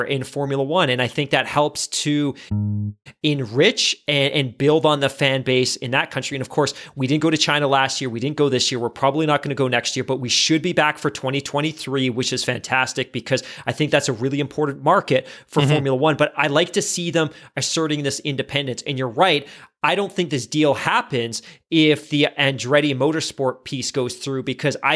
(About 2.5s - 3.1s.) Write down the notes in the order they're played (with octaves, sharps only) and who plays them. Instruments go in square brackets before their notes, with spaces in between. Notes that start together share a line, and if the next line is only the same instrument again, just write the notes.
[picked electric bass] G#2